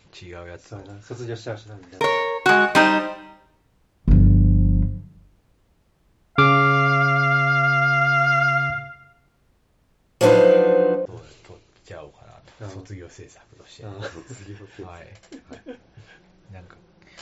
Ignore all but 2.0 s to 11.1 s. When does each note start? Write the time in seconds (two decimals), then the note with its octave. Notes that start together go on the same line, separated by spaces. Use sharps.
2.01 A#4 C#5
2.46 G#3 F#4
2.75 G3 D#4 C5
4.08 G1 F3
6.38 C#3 F5 D6 F6
10.21 F3 F#3 D4 D#4 B4 C5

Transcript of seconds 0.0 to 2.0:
違うやつを、そう。卒業しちゃうしな、みたいな。